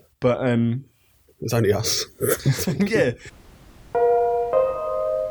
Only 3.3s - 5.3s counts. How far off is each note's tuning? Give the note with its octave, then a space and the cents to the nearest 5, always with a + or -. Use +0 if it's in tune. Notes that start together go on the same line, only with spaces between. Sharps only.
A#4 +45 F5 +0
C5 +0 D#5 +0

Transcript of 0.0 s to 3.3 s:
but um, It's only us. yeah,